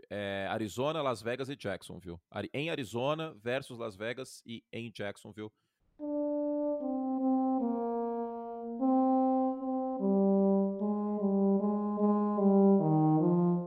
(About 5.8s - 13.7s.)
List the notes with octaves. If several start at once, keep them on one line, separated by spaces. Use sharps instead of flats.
D4
C4
C4
A#3
C4
C4
G3
G#3
G3
G#3
G#3
G3
D#3
F3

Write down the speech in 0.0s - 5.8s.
É Arizona, Las Vegas e Jacksonville. Em Arizona versus Las Vegas e em Jacksonville.